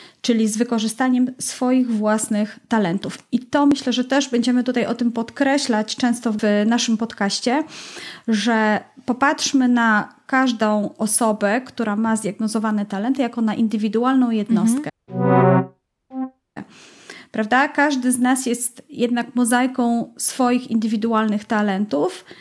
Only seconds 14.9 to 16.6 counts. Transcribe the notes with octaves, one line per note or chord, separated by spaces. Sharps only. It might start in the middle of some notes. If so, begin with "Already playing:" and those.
C3 F#3 B3
C4